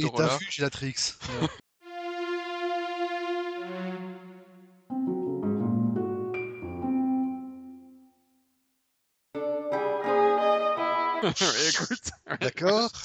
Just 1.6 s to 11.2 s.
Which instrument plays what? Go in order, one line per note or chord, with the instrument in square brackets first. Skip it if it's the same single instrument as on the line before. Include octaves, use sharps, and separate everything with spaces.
[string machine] F4
F#3
[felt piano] C4
F#3
C#3
G#2
A#2
F#4
D7
F2
C4
[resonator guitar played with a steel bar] D4 A4
[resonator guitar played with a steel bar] G3 E4 G5 [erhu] G#4
[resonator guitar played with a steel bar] A#3 D#4 C5 [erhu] G#4
[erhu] D#5
[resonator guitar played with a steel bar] B3 [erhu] E4